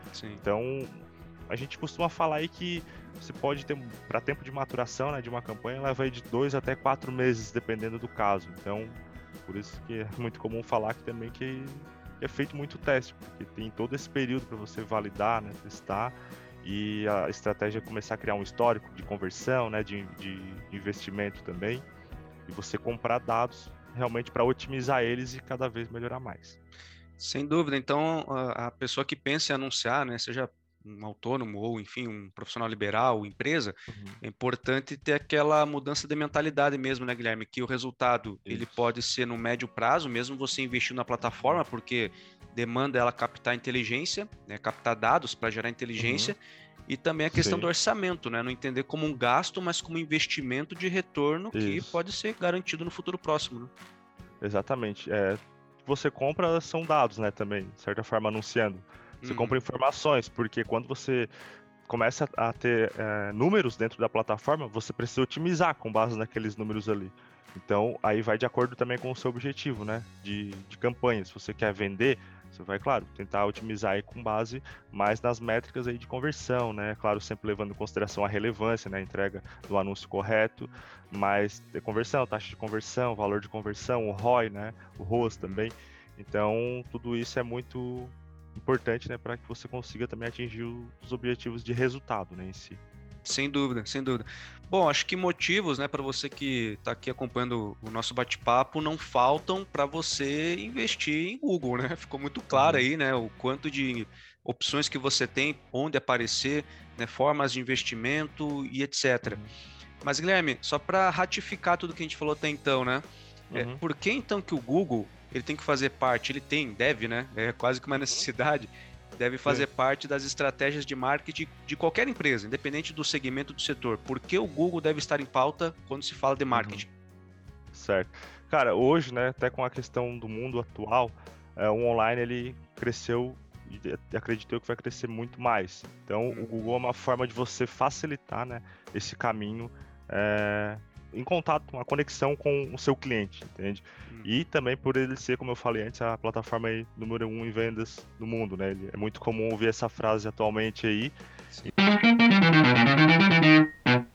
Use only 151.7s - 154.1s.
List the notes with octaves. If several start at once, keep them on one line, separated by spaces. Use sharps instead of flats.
G3
G#3
A#3
A#3
G3
E3
D#3
B2
A#2
C#3
D#3
E3
G3
E3
D#3
B2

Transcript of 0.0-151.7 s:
Sim. Então, a gente costuma falar aí que você pode ter, para tempo de maturação né, de uma campanha, leva aí de dois até quatro meses, dependendo do caso. Então, por isso que é muito comum falar que também que é feito muito teste, porque tem todo esse período para você validar, né, testar e a estratégia é começar a criar um histórico de conversão, né, de, de investimento também, e você comprar dados realmente para otimizar eles e cada vez melhorar mais. Sem dúvida. Então, a pessoa que pensa em anunciar, né, seja um autônomo ou, enfim, um profissional liberal, empresa, uhum. é importante ter aquela mudança de mentalidade mesmo, né, Guilherme? Que o resultado Isso. ele pode ser no médio prazo, mesmo você investir na plataforma, porque demanda ela captar inteligência, né, captar dados para gerar inteligência. Uhum. E também a questão Sim. do orçamento, né? Não entender como um gasto, mas como investimento de retorno Isso. que pode ser garantido no futuro próximo. Né? Exatamente. É, você compra são dados, né? Também, de certa forma, anunciando. Você uhum. compra informações, porque quando você começa a ter é, números dentro da plataforma, você precisa otimizar com base naqueles números ali. Então, aí vai de acordo também com o seu objetivo, né? De, de campanha. Se você quer vender, você vai, claro, tentar otimizar aí com base mais nas métricas aí de conversão, né? Claro, sempre levando em consideração a relevância, né? A entrega do anúncio correto, mas conversão, taxa de conversão, valor de conversão, o ROI, né? O ROS também. Então, tudo isso é muito importante, né, para que você consiga também atingir os objetivos de resultado, né, em si. Sem dúvida, sem dúvida. Bom, acho que motivos, né, para você que está aqui acompanhando o nosso bate-papo não faltam para você investir em Google, né? Ficou muito claro uhum. aí, né, o quanto de opções que você tem, onde aparecer, né, formas de investimento e etc. Uhum. Mas Guilherme, só para ratificar tudo que a gente falou até então, né? É, uhum. É, por que então que o Google ele tem que fazer parte, ele tem, deve, né? É quase que uma necessidade, deve fazer é. parte das estratégias de marketing de qualquer empresa, independente do segmento do setor. Por que o Google deve estar em pauta quando se fala de uhum. marketing? Uhum. Certo. Cara, hoje, né, até com a questão do mundo atual, é, o online ele cresceu e acredito que vai crescer muito mais. Então, o Google é uma forma de você facilitar, né, esse caminho é, em contato, uma conexão com o seu cliente, entende? Hum. E também por ele ser, como eu falei antes, a plataforma aí, número um em vendas no mundo, né? é muito comum ouvir essa frase atualmente aí. Sim.